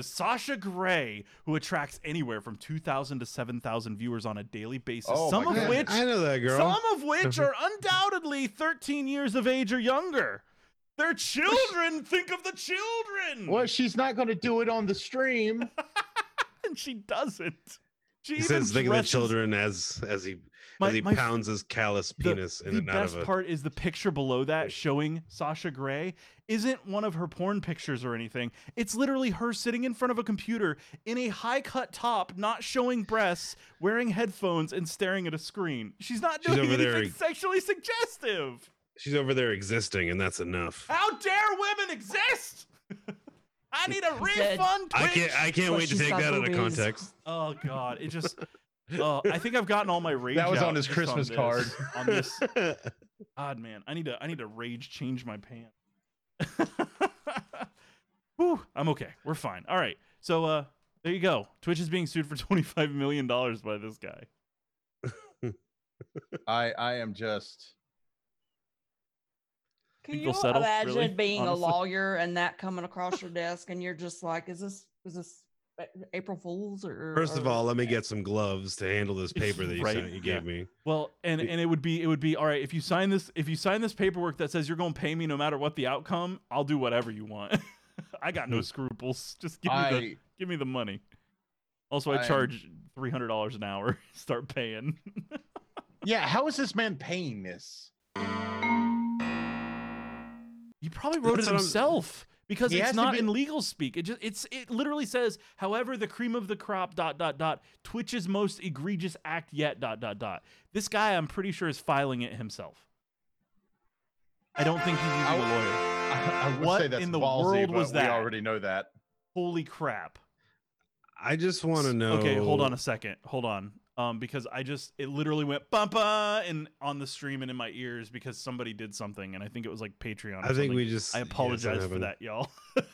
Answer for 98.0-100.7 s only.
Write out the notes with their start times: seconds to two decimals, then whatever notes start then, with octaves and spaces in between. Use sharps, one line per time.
98.16 G2 A3
98.63 A#3
99.20 A1 D#7